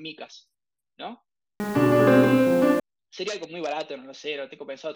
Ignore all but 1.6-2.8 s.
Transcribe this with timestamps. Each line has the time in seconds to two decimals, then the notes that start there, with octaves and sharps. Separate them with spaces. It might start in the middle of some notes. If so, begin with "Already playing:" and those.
Already playing: G#3
1.75 B2 D4
1.92 D4
1.99 G#3
2.07 C4
2.23 G#3 C4
2.47 F3
2.62 D4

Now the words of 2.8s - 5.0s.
sería algo muy barato, no lo sé, lo tengo pensado.